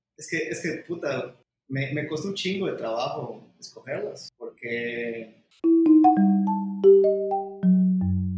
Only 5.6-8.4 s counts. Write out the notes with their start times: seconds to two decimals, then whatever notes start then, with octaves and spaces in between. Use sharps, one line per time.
5.64 E4
5.86 D#4
6.04 F#5
6.17 G3
6.47 A5
6.84 G4
7.04 D#5
7.31 G5
7.63 F#3
8.01 F#2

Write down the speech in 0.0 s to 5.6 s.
es que, es que puta, me, me, costó un chingo de trabajo escogerlas, porque